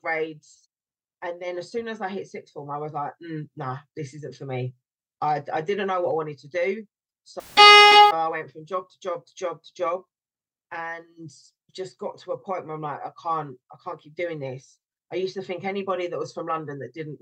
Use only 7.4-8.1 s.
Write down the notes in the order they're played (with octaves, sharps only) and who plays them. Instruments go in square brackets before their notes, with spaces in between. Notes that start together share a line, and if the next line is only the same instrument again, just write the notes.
[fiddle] G#4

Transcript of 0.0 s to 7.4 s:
grades. And then as soon as I hit sixth form, I was like, mm, nah, this isn't for me. I, I didn't know what I wanted to do. So